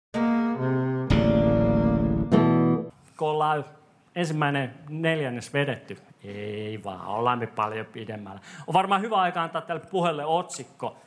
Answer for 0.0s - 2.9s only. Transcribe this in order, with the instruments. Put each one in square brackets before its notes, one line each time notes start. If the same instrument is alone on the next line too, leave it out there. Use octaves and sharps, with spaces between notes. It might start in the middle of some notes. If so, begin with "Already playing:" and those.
[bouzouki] G#3 B3 [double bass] A#3
[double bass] C3
[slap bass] D1 A1 C#3 [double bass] A#3 [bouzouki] D4
[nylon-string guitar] B2 E3 A3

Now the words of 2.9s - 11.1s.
kun ollaan ensimmäinen neljännes vedetty, ei vaan, ollaan me paljon pidemmällä. On varmaan hyvä aika antaa tälle puheelle otsikko.